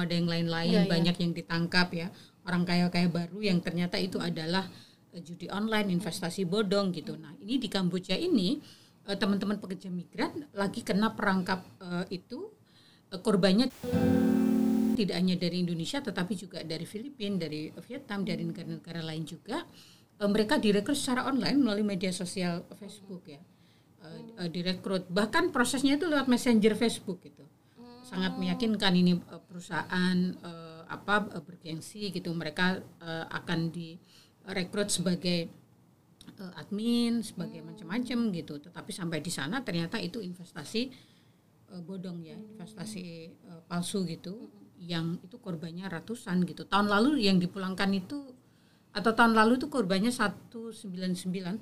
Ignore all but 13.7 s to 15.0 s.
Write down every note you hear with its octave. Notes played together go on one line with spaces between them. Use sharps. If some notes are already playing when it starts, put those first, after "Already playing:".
B3
A2 F#3 A3 C4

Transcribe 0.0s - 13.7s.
ada yang lain-lain, ya, banyak ya. yang ditangkap ya orang kaya-kaya baru yang ternyata itu adalah uh, judi online, investasi bodong gitu. Nah ini di Kamboja ini teman-teman pekerja migran lagi kena perangkap uh, itu korbannya